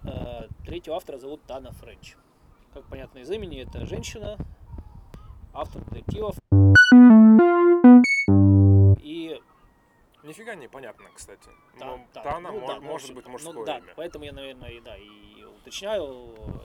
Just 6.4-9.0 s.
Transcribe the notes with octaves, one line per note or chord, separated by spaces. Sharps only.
G2
F#6
B3
A3
F4
B3
C#7
G2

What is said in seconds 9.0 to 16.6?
и Нифига не понятно, кстати. Та- Но та- Тана ну мо- да, может ну, быть ну мужское да, имя. Поэтому я, наверное, и, да, и уточняю.